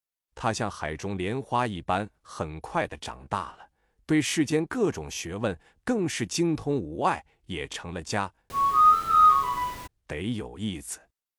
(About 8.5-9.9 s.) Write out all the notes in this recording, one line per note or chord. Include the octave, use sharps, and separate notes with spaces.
C#6
D#6
E6
D#6
C#6
B5
B5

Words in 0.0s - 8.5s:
他像海中莲花一般，很快的长大了。对世间各种学问更是精通无碍，也成了家，